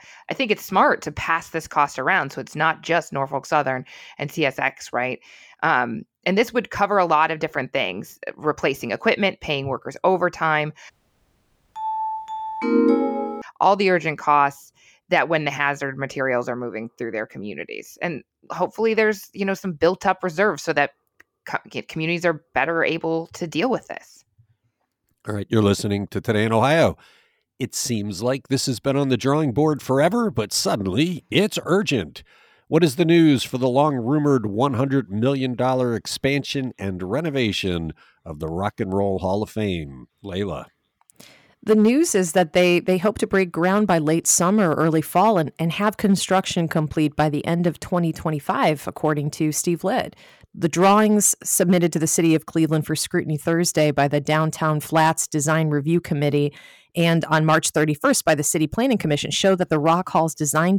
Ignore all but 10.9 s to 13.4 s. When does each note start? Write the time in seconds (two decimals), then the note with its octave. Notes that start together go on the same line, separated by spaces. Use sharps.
11.76 A5
12.28 A5
12.62 A#3 C4 D#4 F4 A#4
12.88 G#4 C#5 G#5 E6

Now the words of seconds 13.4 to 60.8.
all the urgent costs that when the hazard materials are moving through their communities and hopefully there's you know some built up reserves so that communities are better able to deal with this. All right, you're listening to Today in Ohio. It seems like this has been on the drawing board forever, but suddenly it's urgent. What is the news for the long rumored $100 million expansion and renovation of the Rock and Roll Hall of Fame? Leila. The news is that they, they hope to break ground by late summer, early fall, and, and have construction complete by the end of 2025, according to Steve Litt. The drawings submitted to the City of Cleveland for scrutiny Thursday by the Downtown Flats Design Review Committee and on March 31st by the City Planning Commission show that the Rock Hall's design